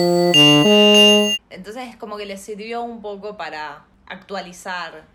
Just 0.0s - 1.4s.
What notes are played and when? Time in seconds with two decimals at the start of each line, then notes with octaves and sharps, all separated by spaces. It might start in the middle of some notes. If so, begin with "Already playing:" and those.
Already playing: F3 B6
0.34 D3 F7
0.65 G#3
0.94 F7